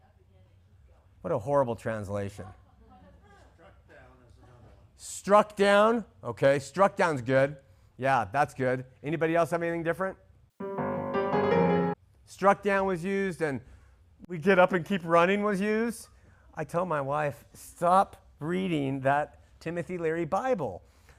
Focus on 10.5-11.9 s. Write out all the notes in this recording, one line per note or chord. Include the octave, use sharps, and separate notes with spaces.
G3
G1
G1
G3 G4
G1 G#4
G#4
F2 A#4
G#4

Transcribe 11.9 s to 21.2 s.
Struck down was used and we get up and keep running was used. I tell my wife, stop reading that Timothy Leary Bible.